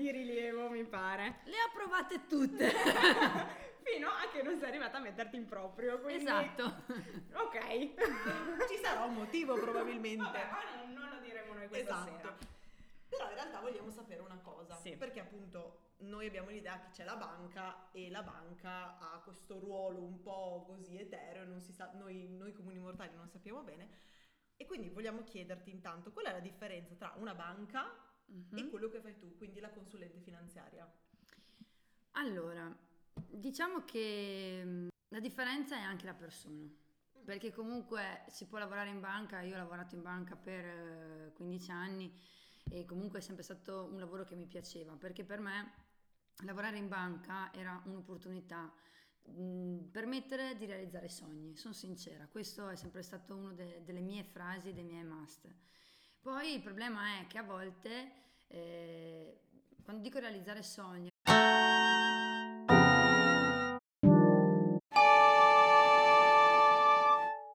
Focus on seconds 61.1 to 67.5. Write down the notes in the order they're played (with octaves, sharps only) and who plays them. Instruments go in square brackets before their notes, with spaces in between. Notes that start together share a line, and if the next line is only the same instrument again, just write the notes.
[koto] A3 F#4 F#5 [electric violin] A#5 G6
[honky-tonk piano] F2 C#3 [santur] B3 G5 A#5 [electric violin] F6 A#6
[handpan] D#3 F3 G3 D4
[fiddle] A4 D5 [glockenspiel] G#5 [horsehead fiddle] A5 [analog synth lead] D6